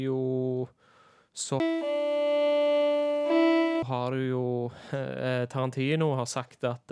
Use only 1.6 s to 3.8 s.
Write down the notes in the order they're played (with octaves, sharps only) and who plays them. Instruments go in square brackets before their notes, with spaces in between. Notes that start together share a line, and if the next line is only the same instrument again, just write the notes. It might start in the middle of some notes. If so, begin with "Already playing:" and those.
Already playing: [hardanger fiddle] E4
D4
E4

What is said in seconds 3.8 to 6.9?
har du jo eh, Tarantino har sagt at